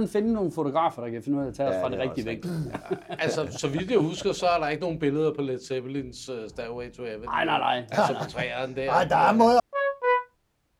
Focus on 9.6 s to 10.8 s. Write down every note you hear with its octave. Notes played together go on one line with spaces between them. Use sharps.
C#5
B4